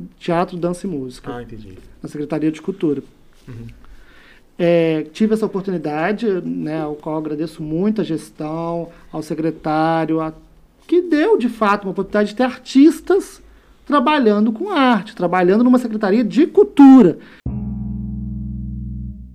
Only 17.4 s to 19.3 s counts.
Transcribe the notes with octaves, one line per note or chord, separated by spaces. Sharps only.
B1 G#3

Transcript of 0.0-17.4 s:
teatro dança e música, Ah, entendi. na Secretaria de Cultura. É, tive essa oportunidade, né, ao qual agradeço muito a gestão, ao secretário, a- que deu de fato uma oportunidade de ter artistas trabalhando com arte, trabalhando numa secretaria de cultura.